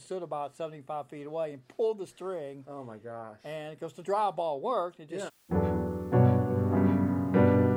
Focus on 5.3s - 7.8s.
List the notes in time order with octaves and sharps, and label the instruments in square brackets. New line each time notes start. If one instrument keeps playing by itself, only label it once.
[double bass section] E2 G2 [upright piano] F#3 B3 D4 A4
[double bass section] G2 B2 [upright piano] F#3 B3 D4 F#4 C#5
[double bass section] G2 B2
[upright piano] F#2 C#3 G3
[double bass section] G2 B2 [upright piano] G3 B3 D4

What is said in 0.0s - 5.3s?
stood about 75 feet away and pulled the string. Oh my gosh. And because the dry ball worked, it just Yeah.